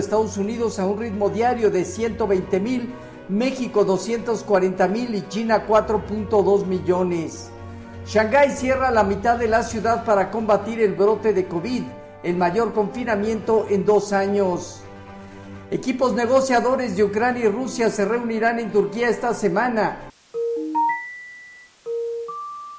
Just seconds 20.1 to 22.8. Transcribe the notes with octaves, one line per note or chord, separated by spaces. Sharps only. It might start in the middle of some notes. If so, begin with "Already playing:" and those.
A#4
D#4
A#5
B6
A#4
D6